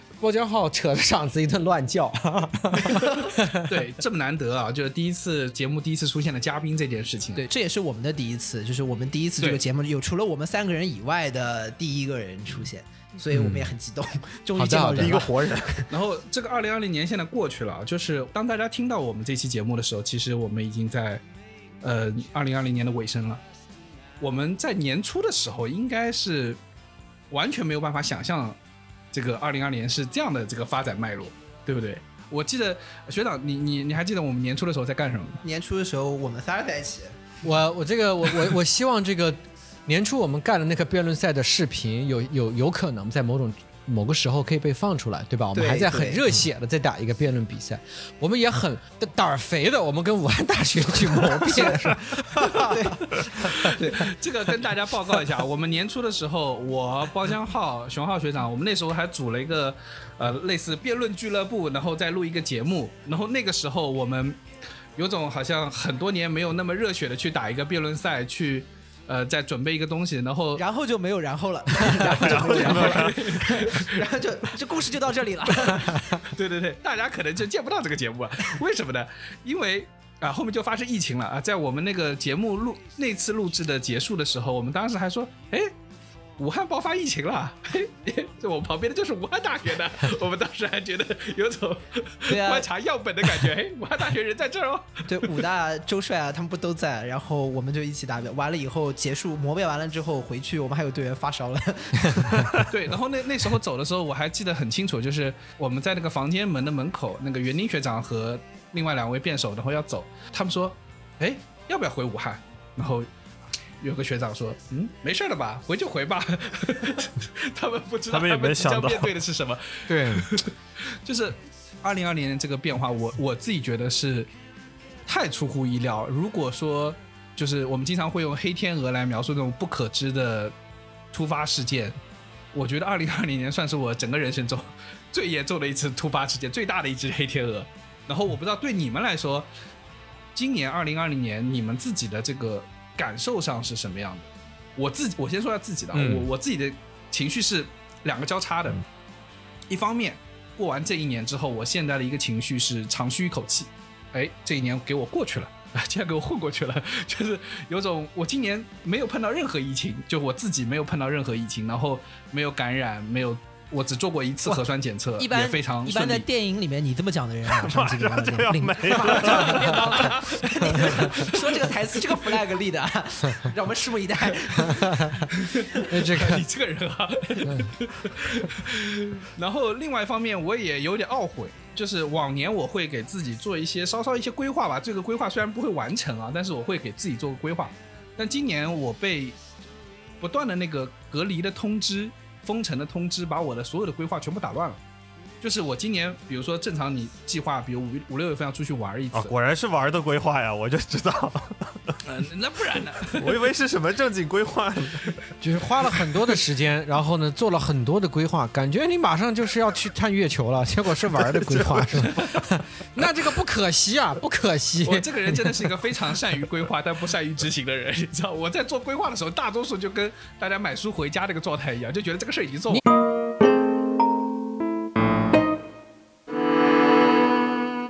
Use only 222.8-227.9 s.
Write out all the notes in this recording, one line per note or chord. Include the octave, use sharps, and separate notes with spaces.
A#3 F4 A#4 D#5 D#6
A3 C4 G#4 C5
A#5
E4
A#1 A2
D#4 C5 D#5
D3 E3 B3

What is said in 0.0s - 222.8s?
包浆号扯着嗓子一顿乱叫。对，这么难得啊，就是第一次节目第一次出现了嘉宾这件事情。对，这也是我们的第一次，就是我们第一次这个节目有除了我们三个人以外的第一个人出现。所以我们也很激动，终于见到一个活人。然后这个二零二零年现在过去了，就是当大家听到我们这期节目的时候，其实我们已经在呃二零二零年的尾声了。我们在年初的时候应该是完全没有办法想象这个二零二零年是这样的这个发展脉络，对不对？我记得学长，你你你还记得我们年初的时候在干什么吗？年初的时候我们仨在一起。我我这个我我 我希望这个。年初我们干的那个辩论赛的视频，有有有可能在某种某个时候可以被放出来，对吧？我们还在很热血的在打一个辩论比赛，我们也很胆儿肥的，我们跟武汉大学去谋辩。对，这个跟大家报告一下， 我们年初的时候，我包江浩、熊浩学长，我们那时候还组了一个呃类似辩论俱乐部，然后再录一个节目，然后那个时候我们。有种好像很多年没有那么热血的去打一个辩论赛，去呃再准备一个东西，然后然后就没有然后了，然后就没有然后了，然后就这故事就到这里了。对对对，大家可能就见不到这个节目了，为什么呢？因为啊后面就发生疫情了啊，在我们那个节目录那次录制的结束的时候，我们当时还说，哎。武汉爆发疫情了，嘿，这我旁边的就是武汉大学的，我们当时还觉得有种观察样本的感觉，嘿，武汉大学人在这儿哦。对，武大周帅啊，他们不都在？然后我们就一起答辩，完了以后结束磨练完了之后回去，我们还有队员发烧了。对，然后那那时候走的时候，我还记得很清楚，就是我们在那个房间门的门口，那个园林学长和另外两位辩手，然后要走，他们说，哎，要不要回武汉？然后。有个学长说：“嗯，没事了吧，回就回吧。”他们不知道他们也没想到面对的是什么。对，就是二零二零年这个变化，我我自己觉得是太出乎意料。如果说就是我们经常会用黑天鹅来描述那种不可知的突发事件，我觉得二零二零年算是我整个人生中最严重的一次突发事件，最大的一只黑天鹅。然后我不知道对你们来说，今年二零二零年你们自己的这个。感受上是什么样的？我自己，我先说下自己的，我我自己的情绪是两个交叉的。一方面，过完这一年之后，我现在的一个情绪是长吁一口气，哎，这一年给我过去了，竟然给我混过去了， 就是有种我今年没有碰到任何疫情，就我自己没有碰到任何疫情，然后没有感染，没有。我只做过一次核酸检测，一般非常一般在电影里面，你这么讲的人要没了。说这个台词，这个 flag 立的，让我们拭目以待。这个你这个人啊。然后另外一方面，我也有点懊悔，就是往年我会给自己做一些稍稍一些规划吧。这个规划虽然不会完成啊，但是我会给自己做个规划。但今年我被不断的那个隔离的通知。封城的通知把我的所有的规划全部打乱了。就是我今年，比如说正常你计划，比如五五六月份要出去玩一次，果然是玩的规划呀，我就知道。嗯， 那不然呢？我以为是什么正经规划，就是花了很多的时间，然后呢做了很多的规划，感觉你马上就是要去探月球了，结果是玩的规划，是吧？那这个不可惜啊，不可惜。我这个人真的是一个非常善于规划但不善于执行的人，你知道？我在做规划的时候，大多数就跟大家买书回家这个状态一样，就觉得这个事儿已经做完了。